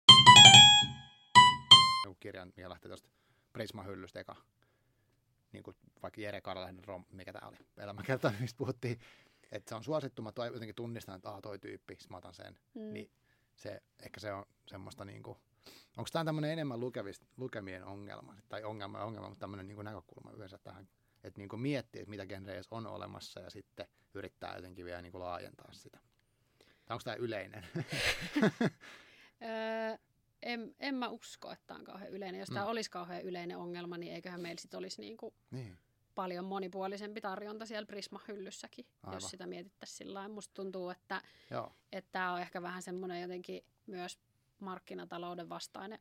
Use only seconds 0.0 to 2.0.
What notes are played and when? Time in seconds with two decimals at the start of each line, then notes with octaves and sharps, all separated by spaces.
0.09 C6
0.27 B5
0.36 G#5
0.45 G5
0.54 G#5
1.36 B5
1.71 C6